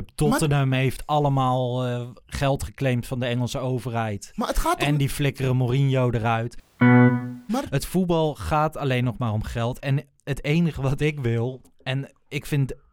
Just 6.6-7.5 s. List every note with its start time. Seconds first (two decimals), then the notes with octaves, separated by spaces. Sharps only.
6.81 B2 B3